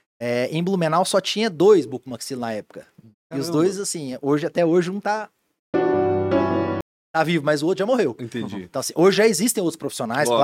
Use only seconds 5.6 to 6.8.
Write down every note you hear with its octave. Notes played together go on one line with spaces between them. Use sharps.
E3 D4 F#4
G2
G3
G2 C#4 E4
E3